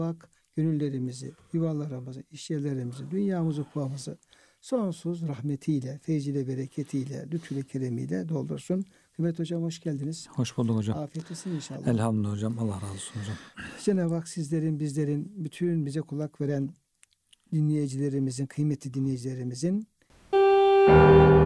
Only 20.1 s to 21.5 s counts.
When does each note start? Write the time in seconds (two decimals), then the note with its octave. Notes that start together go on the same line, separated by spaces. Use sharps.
20.33 G4
20.87 D1 D#2 G3